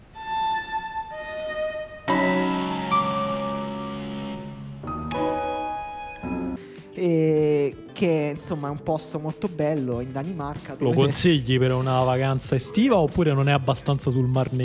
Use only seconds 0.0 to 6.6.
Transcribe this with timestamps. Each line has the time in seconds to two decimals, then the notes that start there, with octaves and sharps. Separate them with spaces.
0.17 A5
1.14 D#5
2.08 C#2 F#3 C#4 D#4 A5 B5
2.92 D6
4.83 D#2 D#6
5.12 D#4 B4 C#5 G#5
6.23 B1 F2